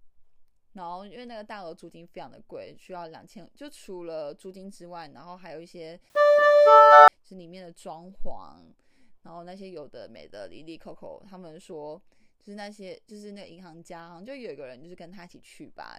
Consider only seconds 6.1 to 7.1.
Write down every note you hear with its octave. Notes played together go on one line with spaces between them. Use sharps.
D5
D5
A4
F#5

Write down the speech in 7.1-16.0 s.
就是里面的装潢，然后那些有的没的，里里扣扣，他们说。就是那些，就是那个银行家，好像就有一个人，就是跟他一起去吧。